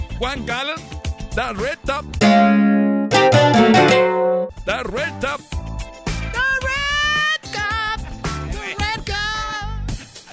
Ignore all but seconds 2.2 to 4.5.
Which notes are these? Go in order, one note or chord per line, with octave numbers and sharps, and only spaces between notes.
G#3 C#4 F4
D#3 C4 G4
B2 D4
F#3 A3 A#3
D3 F3 F#4
F#3 C5